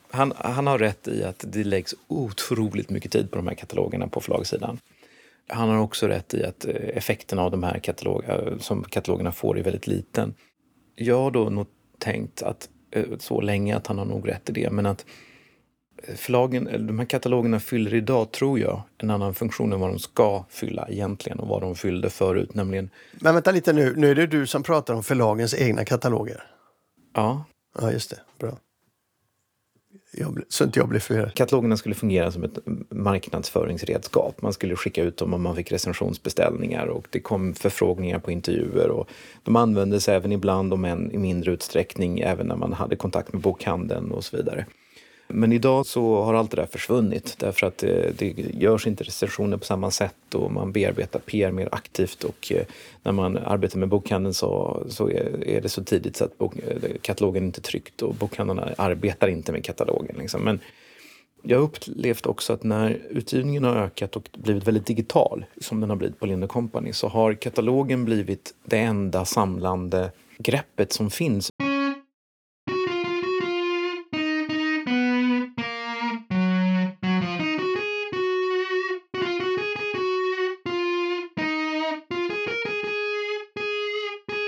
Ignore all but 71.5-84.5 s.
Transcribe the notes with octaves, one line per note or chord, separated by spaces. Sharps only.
C#4
F#4
F4
F4
F#4
F4
D#4
D#4
B3
A#3
F#3
F#3
F3
D#4
F#4
G#4
F#4
F#4
F4
F#4
G#4
G#4
F#4
F4
D#4
F4
G#4
A#4
G#4
G#4
G#4
G#4